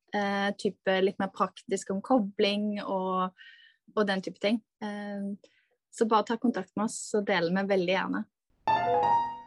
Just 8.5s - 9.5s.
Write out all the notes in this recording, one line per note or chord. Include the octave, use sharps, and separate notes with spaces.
A5
F5
B4
G#5
A#5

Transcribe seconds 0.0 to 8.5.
Eh, type litt mer praktisk om kobling og, og den type ting. Eh, så bare ta kontakt med oss, så deler vi veldig gjerne.